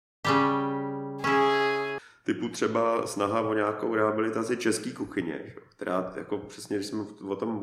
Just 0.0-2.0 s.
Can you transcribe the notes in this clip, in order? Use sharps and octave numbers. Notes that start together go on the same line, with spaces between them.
C#3 G3 G4
C#4 E4 G#4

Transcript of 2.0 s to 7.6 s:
typu třeba snaha o nějakou rehabilitaci české kuchyně, která jako přesně, když jsme o tom